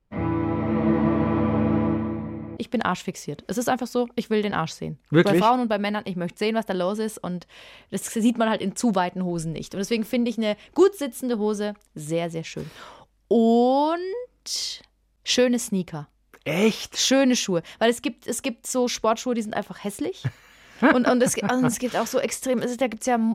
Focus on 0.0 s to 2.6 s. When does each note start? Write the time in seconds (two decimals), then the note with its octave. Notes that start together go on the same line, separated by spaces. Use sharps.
0.12 E2 A2 D3 E3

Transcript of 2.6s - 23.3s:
ich bin arschfixiert. Es ist einfach so, ich will den Arsch sehen. Wirklich? Bei Frauen und bei Männern, ich möchte sehen, was da los ist und das sieht man halt in zu weiten Hosen nicht. Und deswegen finde ich eine gut sitzende Hose sehr, sehr schön. Und schöne Sneaker Echt? schöne Schuhe. Weil es gibt, es gibt so Sportschuhe, die sind einfach hässlich. Und, und, es, und es gibt auch so extrem, es ist, da gibt es ja,